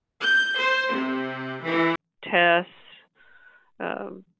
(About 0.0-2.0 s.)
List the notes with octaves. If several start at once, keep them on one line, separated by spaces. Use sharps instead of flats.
G6
C5
C3
E3